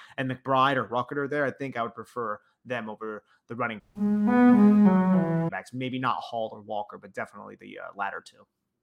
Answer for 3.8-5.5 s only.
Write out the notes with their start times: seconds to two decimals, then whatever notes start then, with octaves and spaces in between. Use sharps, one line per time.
3.97 G#3
4.27 B3
4.56 G#3
4.85 F#3
5.14 E3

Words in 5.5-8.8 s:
backs. Maybe not Hall or Walker, but definitely the uh, latter two.